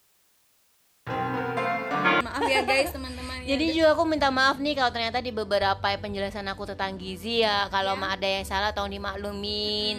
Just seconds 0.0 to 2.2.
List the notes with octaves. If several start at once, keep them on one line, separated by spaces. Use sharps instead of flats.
B1 D#3 C4
B3 A#4
A3 C5 F5
F#2 D3
D#3 C#4 F4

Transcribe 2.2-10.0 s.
maaf ya guys teman-teman ya. Jadi juga aku minta maaf nih kalau ternyata di beberapa penjelasan aku tentang gizi ya kalau Ya. ada yang salah tolong dimaklumin.